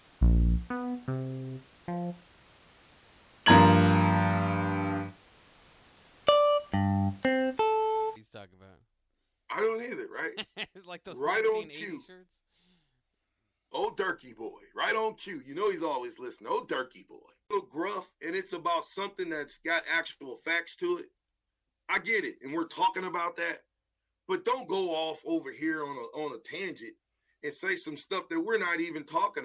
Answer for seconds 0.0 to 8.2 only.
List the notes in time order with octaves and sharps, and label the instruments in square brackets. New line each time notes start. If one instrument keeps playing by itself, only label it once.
[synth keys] A#1
B3
C3
F3
[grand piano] G2 F3 A#3 A#5 G#6 F#7
[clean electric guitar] D5
G2
C4
A4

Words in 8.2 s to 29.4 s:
he's talking about. I don't either, right? like those Right on 1980 cue. shirts. Oh, Durkee boy, right on cue. You know he's always listening. Old Durkee boy. A little gruff, and it's about something that's got actual facts to it. I get it, and we're talking about that. But don't go off over here on a on a tangent and say some stuff that we're not even talking